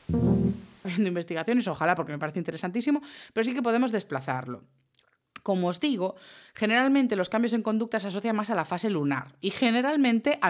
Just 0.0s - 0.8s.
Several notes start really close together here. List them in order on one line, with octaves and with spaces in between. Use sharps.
E2 A#3 B2 F3 G3